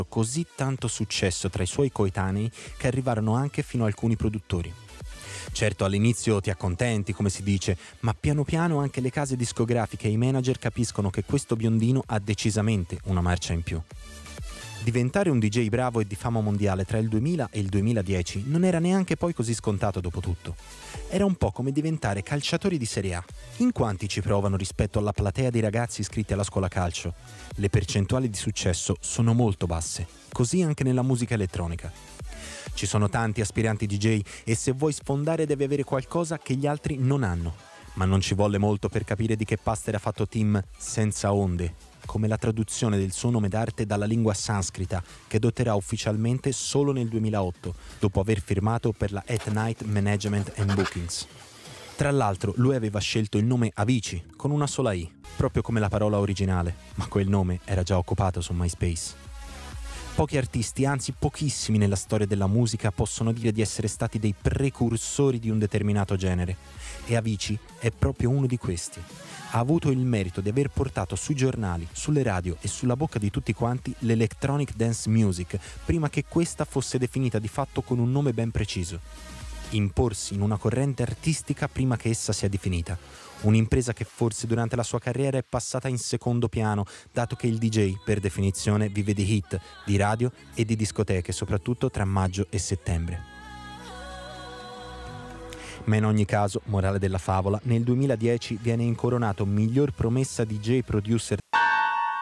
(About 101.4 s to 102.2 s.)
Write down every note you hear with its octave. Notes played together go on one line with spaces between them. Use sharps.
A5 A#5 C#6 F#6 G6